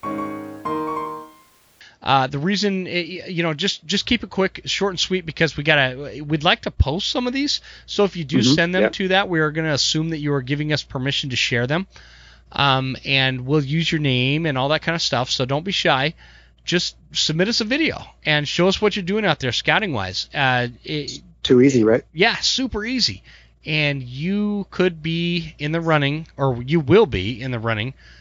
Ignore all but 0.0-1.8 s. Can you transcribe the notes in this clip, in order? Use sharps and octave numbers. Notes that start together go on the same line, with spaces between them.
G#2 D#3 G#3 C#4 C#6
C#6
D#3 A#3 D#4 C6
C#6
C6